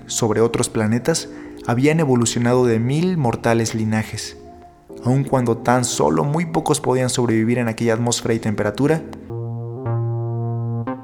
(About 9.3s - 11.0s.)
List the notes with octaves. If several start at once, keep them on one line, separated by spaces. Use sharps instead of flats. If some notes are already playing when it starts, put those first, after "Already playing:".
Already playing: A#2
C3
A#2
C3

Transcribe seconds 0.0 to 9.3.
sobre otros planetas, habían evolucionado de mil mortales linajes. Aun cuando tan solo muy pocos podían sobrevivir en aquella atmósfera y temperatura,